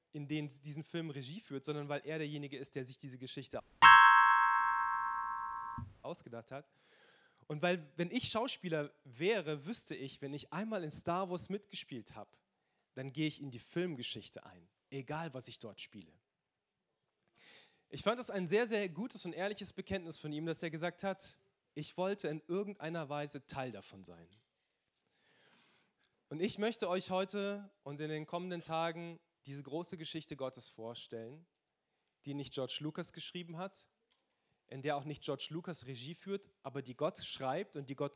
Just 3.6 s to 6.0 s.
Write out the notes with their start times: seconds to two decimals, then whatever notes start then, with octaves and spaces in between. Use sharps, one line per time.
3.82 A#5 C6 C#6 E6 G6 G#6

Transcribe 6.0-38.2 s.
ausgedacht hat. Und weil, wenn ich Schauspieler wäre, wüsste ich, wenn ich einmal in Star Wars mitgespielt habe, dann gehe ich in die Filmgeschichte ein, egal was ich dort spiele. Ich fand das ein sehr, sehr gutes und ehrliches Bekenntnis von ihm, dass er gesagt hat, ich wollte in irgendeiner Weise Teil davon sein. Und ich möchte euch heute und in den kommenden Tagen diese große Geschichte Gottes vorstellen, die nicht George Lucas geschrieben hat, in der auch nicht George Lucas Regie führt, aber die Gott schreibt und die Gott